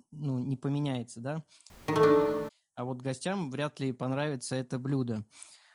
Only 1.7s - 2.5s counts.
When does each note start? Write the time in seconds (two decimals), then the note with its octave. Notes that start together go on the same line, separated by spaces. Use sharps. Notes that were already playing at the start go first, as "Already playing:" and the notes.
1.88 D#3
1.96 A3
2.03 D4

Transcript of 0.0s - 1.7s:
ну, не поменяется, да.